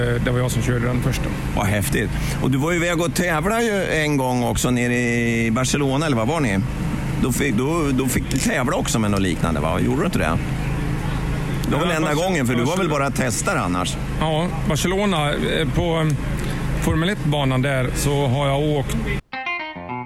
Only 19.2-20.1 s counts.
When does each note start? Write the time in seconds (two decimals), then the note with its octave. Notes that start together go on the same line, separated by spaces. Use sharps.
19.33 C4
19.46 F4
19.59 D#4
19.76 F2
19.89 B2